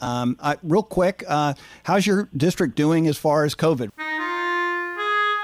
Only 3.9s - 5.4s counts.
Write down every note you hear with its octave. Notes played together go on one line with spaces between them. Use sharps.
D#4
F4
G#4